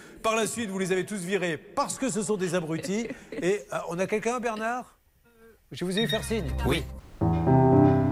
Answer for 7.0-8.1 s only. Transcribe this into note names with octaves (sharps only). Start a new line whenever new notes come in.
E2
C3
G2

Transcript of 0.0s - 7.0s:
Par la suite, vous les avez tous virés parce que ce sont des abrutis. Et euh, on a quelqu'un, Bernard? Je vous ai vu faire signe Oui.